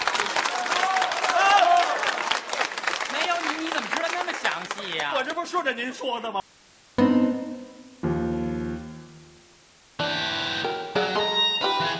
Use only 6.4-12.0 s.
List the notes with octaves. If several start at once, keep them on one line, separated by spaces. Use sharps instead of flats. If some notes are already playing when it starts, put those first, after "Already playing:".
B3 C4 D4 D#4
D#2 F3
E3 D4 G4
F#3 A#4 G5
F#3 G#4 D5 F5
G#3 G#4 A4 A#5 C6
D#4 F4 G4 B4
E3 G#4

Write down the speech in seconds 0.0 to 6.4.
没有你，你怎么知道那么详细呀、我这不是顺着您说的吗？